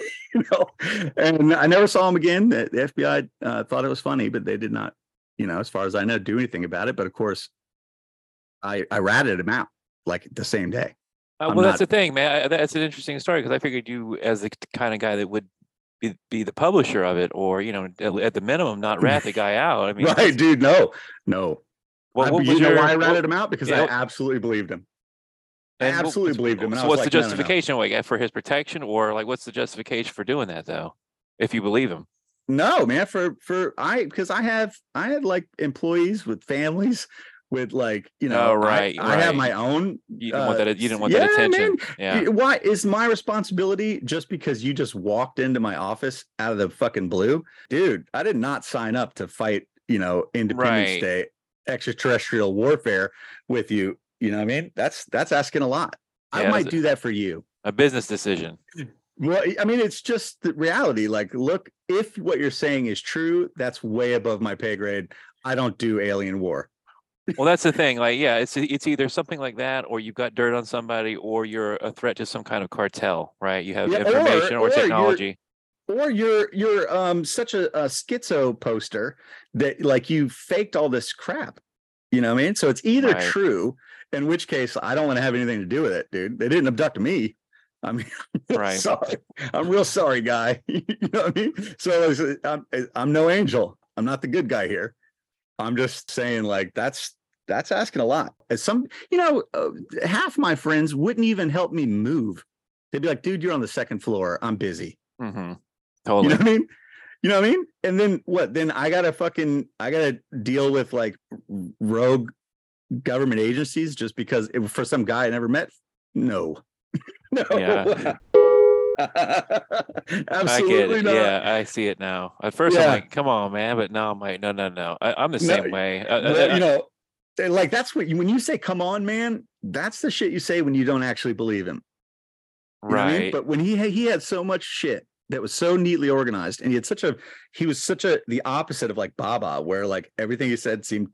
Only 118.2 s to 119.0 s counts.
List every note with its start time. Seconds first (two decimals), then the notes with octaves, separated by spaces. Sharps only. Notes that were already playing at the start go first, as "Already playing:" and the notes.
118.34 G#4 B4